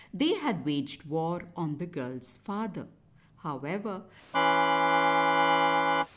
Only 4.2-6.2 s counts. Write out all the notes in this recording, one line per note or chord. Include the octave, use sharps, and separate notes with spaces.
E3 C#4 B5 C6 D6 F#6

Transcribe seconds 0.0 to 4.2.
they had waged war on the girl's father. However,